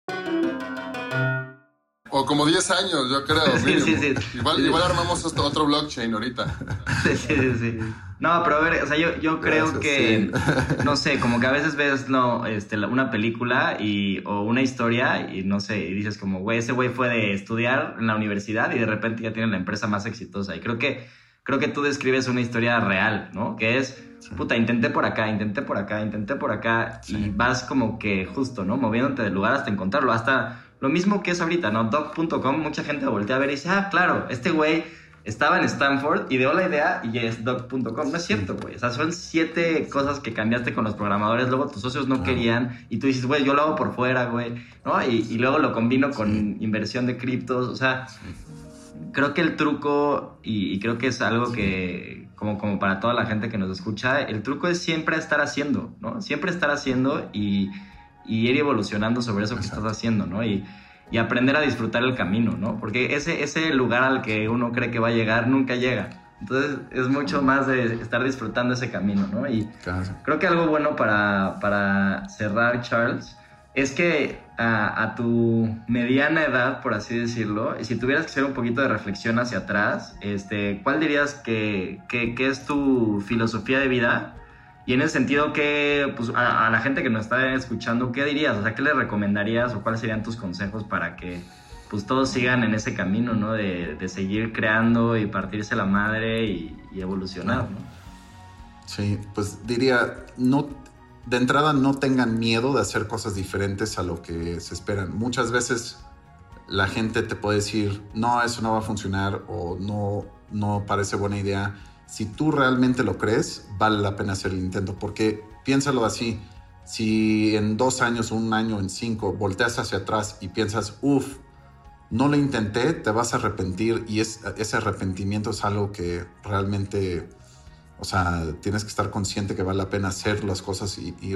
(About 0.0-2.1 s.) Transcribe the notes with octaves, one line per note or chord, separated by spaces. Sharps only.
F#3 F#4
F#2 E4
F#2 C4
F#2
F#2
B3
C3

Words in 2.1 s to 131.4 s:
o como 10 años, yo creo. Sí, mínimo. sí, sí. Igual, igual armamos otro, otro blockchain ahorita. Sí, sí, sí. No, pero a ver, o sea, yo, yo creo Gracias, que, no sé, como que a veces ves no, este, una película y, o una historia y no sé, y dices como, güey, ese güey fue de estudiar en la universidad y de repente ya tiene la empresa más exitosa. Y creo que, creo que tú describes una historia real, ¿no? Que es, puta, intenté por acá, intenté por acá, intenté por acá y vas como que justo, ¿no? Moviéndote del lugar hasta encontrarlo. Hasta lo mismo que es ahorita, ¿no? Doc.com, mucha gente voltea a ver y dice, ah, claro, este güey estaba en Stanford, ideó la idea y es doc.com. No es cierto, güey. O sea, son siete cosas que cambiaste con los programadores, luego tus socios no querían y tú dices, güey, yo lo hago por fuera, güey. ¿No? Y, y luego lo combino con inversión de criptos. O sea, creo que el truco, y, y creo que es algo que, como, como para toda la gente que nos escucha, el truco es siempre estar haciendo, ¿no? Siempre estar haciendo y, y ir evolucionando sobre eso que estás haciendo, ¿no? Y, y aprender a disfrutar el camino, ¿no? Porque ese, ese lugar al que uno cree que va a llegar nunca llega. Entonces es mucho más de estar disfrutando ese camino, ¿no? Y Claro. creo que algo bueno para, para cerrar, Charles, es que a, a tu mediana edad, por así decirlo, y si tuvieras que hacer un poquito de reflexión hacia atrás, este, ¿cuál dirías que, que- que es tu filosofía de vida? Y en ese sentido, ¿qué, pues, a, a la gente que nos está escuchando, ¿qué dirías? O sea, ¿qué le recomendarías o cuáles serían tus consejos para que pues todos sigan en ese camino, ¿no? De, de seguir creando y partirse la madre y, y evolucionar, ¿no? Sí, pues diría, no, de entrada no tengan miedo de hacer cosas diferentes a lo que se esperan. Muchas veces la gente te puede decir, no, eso no va a funcionar o no, no parece buena idea. Si tú realmente lo crees, vale la pena hacer el intento, porque piénsalo así, si en dos años, un año, en cinco, volteas hacia atrás y piensas, uff, no lo intenté, te vas a arrepentir y es, ese arrepentimiento es algo que realmente, o sea, tienes que estar consciente que vale la pena hacer las cosas y, y